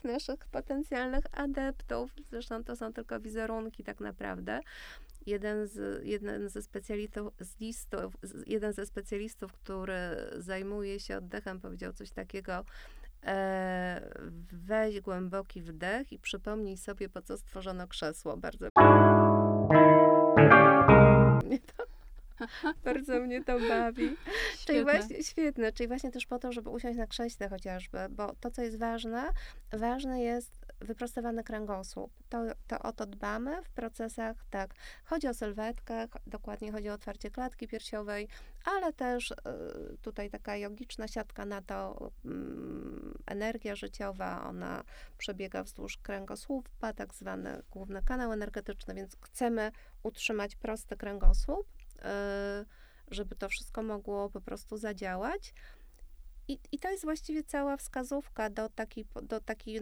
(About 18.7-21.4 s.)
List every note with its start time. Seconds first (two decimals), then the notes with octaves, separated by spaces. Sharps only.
18.76 G#2 D4 E4 F#4 G#5
19.70 D#3 E4
20.37 A2 D3 G#5
20.50 C#4 G4 C#5 D5 F5 G5
20.88 C2 G#3 A#4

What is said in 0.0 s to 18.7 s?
naszych potencjalnych adeptów. Zresztą to są tylko wizerunki tak naprawdę. Jeden, z, jeden ze specjalistów, z listów, jeden ze specjalistów, który zajmuje się oddechem, powiedział coś takiego, e, weź głęboki wdech i przypomnij sobie, po co stworzono krzesło. Bardzo